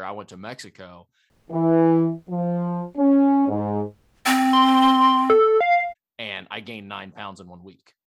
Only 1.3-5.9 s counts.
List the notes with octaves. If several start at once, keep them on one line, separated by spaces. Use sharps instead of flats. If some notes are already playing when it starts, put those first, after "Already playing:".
E3
F3
C#4
G#2
C4
C6
A4
F5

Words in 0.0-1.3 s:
I went to Mexico